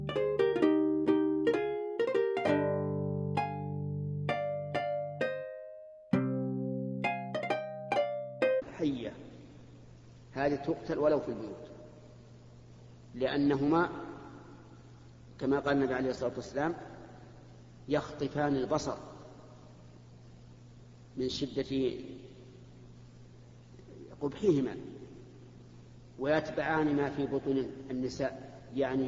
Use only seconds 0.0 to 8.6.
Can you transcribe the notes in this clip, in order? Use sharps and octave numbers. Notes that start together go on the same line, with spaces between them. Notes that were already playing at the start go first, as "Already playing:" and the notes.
Already playing: D2 G3
D5
G#4 C5
G4 A#4
F4
D#4 G4
D#4 G4
A#4
F4 G#4
A#4
C5
G4 A#4
F5
G2 D3 G3 D4 D#5 G5
F5 G#5
D5 F5
D5 F5
C5 D#5
C3 G3 C4
F5 G#5
D#5
F5
D#5 G5
G5
D5 F5
C5 D#5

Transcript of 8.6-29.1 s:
الحية. هذه تقتل ولو في البيوت. لأنهما كما قال النبي عليه الصلاة والسلام يخطفان البصر من شدة قبحهما. ويتبعان ما في بطون النساء يعني